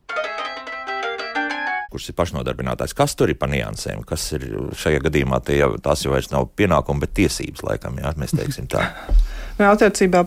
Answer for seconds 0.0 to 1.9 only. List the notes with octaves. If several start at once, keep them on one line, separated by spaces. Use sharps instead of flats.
A3 F5
D#5
G#4 E5
C4 D#5
E5
C4
E5
C4
G4 E5
A#3 F5
A#3 E5
D4 G5
C4 G#5
F#4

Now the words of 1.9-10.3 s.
kuras ir pašnodarbinātājs? Kas tur ir pa niansēm? Kas ir šajā gadījumā? Jau, tās jau vairs nav pienākumi, bet tiesības laikam, jā, mēs teiksim tā. Attiecībā